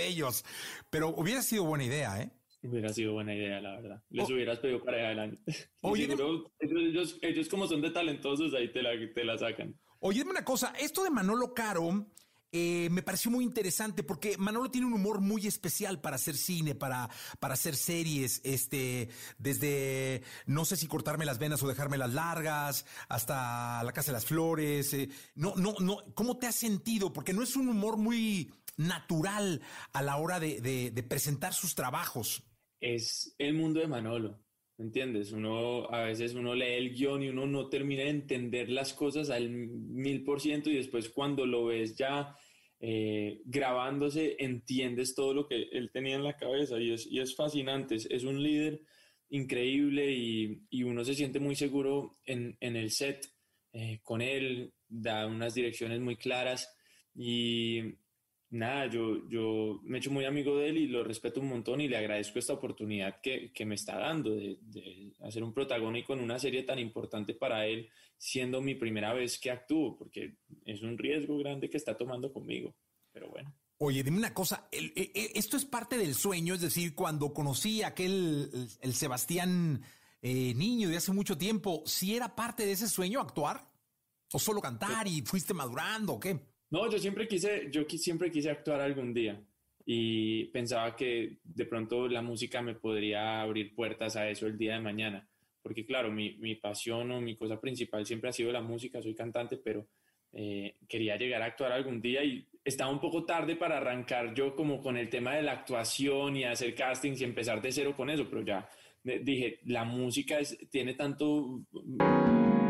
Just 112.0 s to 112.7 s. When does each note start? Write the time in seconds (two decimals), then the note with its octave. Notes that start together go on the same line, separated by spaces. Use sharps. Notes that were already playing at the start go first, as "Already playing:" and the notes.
Already playing: D#3 F#3 C#4 G#4 B4
112.09 B3
112.27 A#3
112.45 G#3